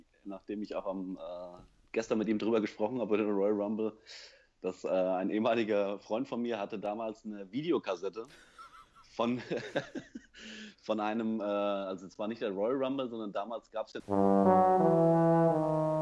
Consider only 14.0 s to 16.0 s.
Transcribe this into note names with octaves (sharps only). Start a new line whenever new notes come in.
G2
F#3
E3
D#3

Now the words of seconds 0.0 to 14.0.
nachdem ich auch am, äh, gestern mit ihm drüber gesprochen habe über den Royal Rumble, dass äh, ein ehemaliger Freund von mir hatte damals eine Videokassette von, von einem, äh, also es war nicht der Royal Rumble, sondern damals gab es ja